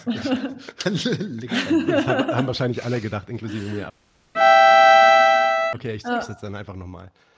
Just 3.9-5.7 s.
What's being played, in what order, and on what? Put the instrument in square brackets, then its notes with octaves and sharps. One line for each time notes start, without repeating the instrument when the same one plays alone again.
[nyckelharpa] E5 [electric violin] G5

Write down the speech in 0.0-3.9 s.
haben wahrscheinlich alle gedacht, inklusive mir.